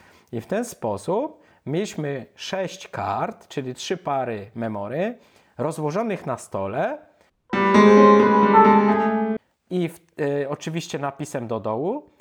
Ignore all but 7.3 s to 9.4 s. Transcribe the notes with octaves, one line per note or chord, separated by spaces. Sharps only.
G3 B4
G#3
C5
C#4
G#3 B4
G3
A4
G#3
A3 G#4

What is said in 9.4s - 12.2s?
i w, y, oczywiście napisem do dołu.